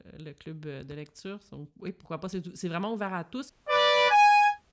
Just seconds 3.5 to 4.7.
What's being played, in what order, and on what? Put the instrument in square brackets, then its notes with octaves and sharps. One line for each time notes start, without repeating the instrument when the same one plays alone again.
[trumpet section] B4 D5
G#5